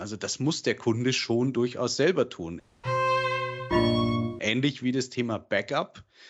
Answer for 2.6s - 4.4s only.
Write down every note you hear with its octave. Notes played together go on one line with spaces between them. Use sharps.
B2 C5
B1 G2 A#2 F4 D#5 B5 C#6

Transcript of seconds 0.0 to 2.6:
Also das muss der Kunde schon durchaus selber tun.